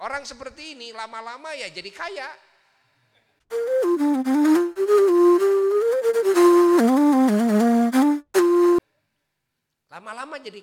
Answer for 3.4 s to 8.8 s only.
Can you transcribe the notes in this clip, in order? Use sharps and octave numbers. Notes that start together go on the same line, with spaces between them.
A#4
C5
F4
D4
C4
C4
D4
D#4
F4
G4
G#4
G4
F4
G4
G#4
A#4
C5
A#4
A#4
G4
F4
A#3
C4
D4
C4
G#3
A#3
G#3
A#3
C4
D4
G4
F4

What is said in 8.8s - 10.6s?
Lama-lama jadi